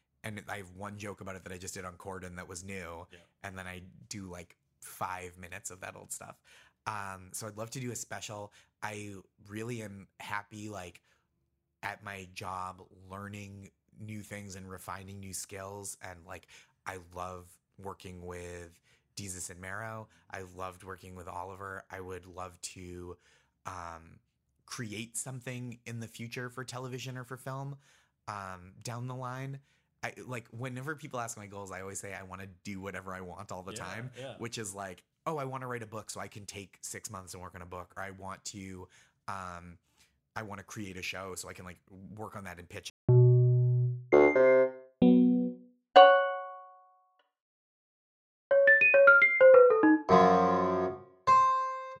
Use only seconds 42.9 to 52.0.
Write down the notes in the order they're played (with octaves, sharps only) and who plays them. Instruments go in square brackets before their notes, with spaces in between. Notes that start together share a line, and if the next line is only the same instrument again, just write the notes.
[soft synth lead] B2
[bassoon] D2 [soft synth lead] C7
[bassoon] C3
[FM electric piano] F#3 B3
[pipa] C#5 F#5
[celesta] C#5
A6
D#7
C#5
F6
C7
C5
B4
A4
D#4
[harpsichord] F#2 F3
C5